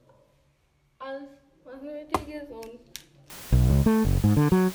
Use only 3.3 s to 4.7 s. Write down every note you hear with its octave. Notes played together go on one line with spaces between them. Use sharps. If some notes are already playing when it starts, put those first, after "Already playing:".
B1
C#2
A3
F#1
G#2
D3
F#3